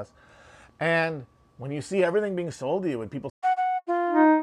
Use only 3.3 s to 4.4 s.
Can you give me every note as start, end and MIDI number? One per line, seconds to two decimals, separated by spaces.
3.43 3.53 78
3.57 3.78 78
3.87 4.21 65
4.09 4.38 63